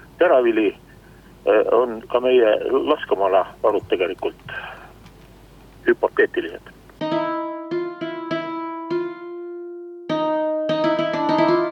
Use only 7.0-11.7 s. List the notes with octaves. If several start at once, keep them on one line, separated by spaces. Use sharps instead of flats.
D#4
E4
F4
E4
E4
F4
D#4
D#4
E4
E4
D4
D#4
E4
F4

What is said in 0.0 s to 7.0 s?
teravili on ka meie laskemoona-varud tegelikult hüpoteetilised,